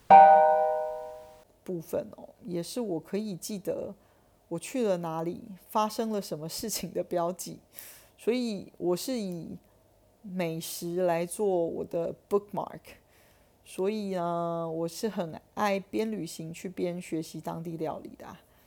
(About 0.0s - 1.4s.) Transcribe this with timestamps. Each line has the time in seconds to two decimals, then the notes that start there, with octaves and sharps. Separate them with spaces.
0.10 B4 D#5 G5 A#5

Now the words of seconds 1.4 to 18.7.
部分哦，也是我可以记得我去了哪里，发生了什么事情的标记，所以我是以 美食来做我的 bookmark，所以呢，我是很爱边旅行去边学习当地料理的，